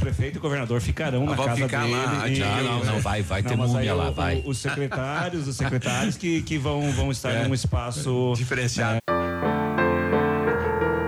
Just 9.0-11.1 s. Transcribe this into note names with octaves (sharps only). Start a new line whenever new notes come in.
F2 D5
D3 A3
F2 C5
D3 A3
E1 A#4
A4
E3 A#4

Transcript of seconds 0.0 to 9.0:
O prefeito e o governador ficarão Ah, na casa ficar dele. lá, e- ah, não, não, vai, vai ter mas múmia lá, o- vai. o- Os secretários, os secretários que, que vão, vão estar É. num espaço Diferenciado.